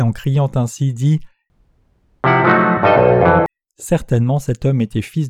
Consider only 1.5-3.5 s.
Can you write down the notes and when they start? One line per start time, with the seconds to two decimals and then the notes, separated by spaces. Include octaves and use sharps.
2.24 C3 F3 E4 F#5
2.44 F3 F#3 A3 D#4 F#4
2.83 G2 G3 D#4 A4 D#5
2.98 B1
3.21 F2 E3